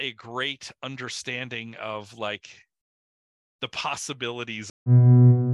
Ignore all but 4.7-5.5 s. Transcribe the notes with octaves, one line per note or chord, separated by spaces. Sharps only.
B2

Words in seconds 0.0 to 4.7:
a great understanding of like the possibilities